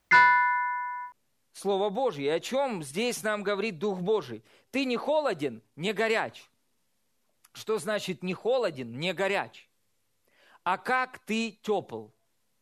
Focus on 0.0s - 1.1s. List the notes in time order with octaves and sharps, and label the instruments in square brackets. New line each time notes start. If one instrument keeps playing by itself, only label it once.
[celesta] B5 F#6 A6 C7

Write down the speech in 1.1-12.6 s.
Слово Божье? О чем здесь нам говорит Дух Божий? Ты не холоден, не горяч. Что значит не холоден, не горяч? А как ты тепл?